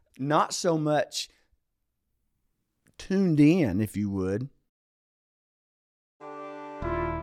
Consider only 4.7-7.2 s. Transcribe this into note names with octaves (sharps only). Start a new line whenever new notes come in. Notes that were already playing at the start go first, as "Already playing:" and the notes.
D3 D4 G4
D#1 E4 F4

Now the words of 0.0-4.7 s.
not so much tuned in, if you would,